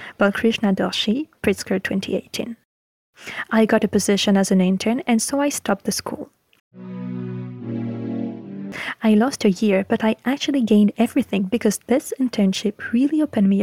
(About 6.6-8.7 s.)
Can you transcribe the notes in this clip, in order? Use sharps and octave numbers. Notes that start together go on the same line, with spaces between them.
B2 F#3 B3
A#2 G3 A#3 C#4 E4
D3 G3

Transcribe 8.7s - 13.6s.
I lost a year, but I actually gained everything because this internship really opened me